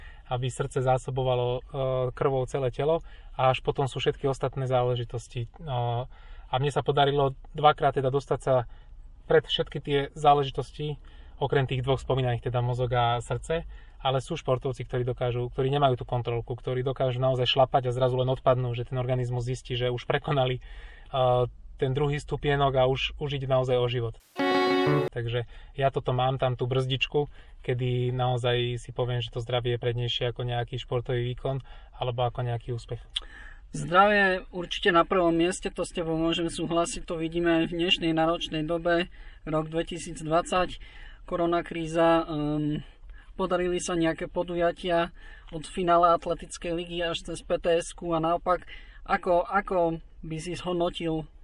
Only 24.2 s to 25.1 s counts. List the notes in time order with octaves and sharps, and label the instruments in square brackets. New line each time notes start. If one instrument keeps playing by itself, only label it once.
[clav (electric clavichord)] C#4 [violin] F#4
[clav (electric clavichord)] C#4
C#4
D3